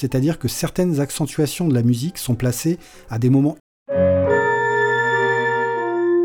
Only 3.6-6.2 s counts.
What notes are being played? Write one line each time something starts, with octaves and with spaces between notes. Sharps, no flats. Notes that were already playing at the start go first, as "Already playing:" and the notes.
F#2 C#3 C#5
B2 G#4 A#4 A6
G4
F4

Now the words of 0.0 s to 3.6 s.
c'est-à-dire que certaines accentuations de la musique sont placées à des moments